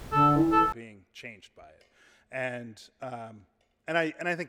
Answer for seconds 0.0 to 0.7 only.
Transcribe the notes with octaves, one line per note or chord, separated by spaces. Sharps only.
D3 A4
E3
A4